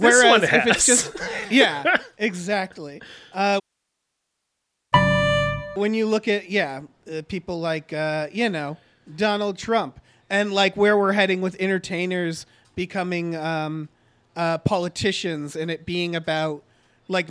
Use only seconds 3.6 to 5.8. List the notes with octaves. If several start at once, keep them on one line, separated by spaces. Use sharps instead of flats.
G#1 C#3 F#3 D5 B5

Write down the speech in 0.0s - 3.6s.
this one if has it's just yeah, exactly. Uh,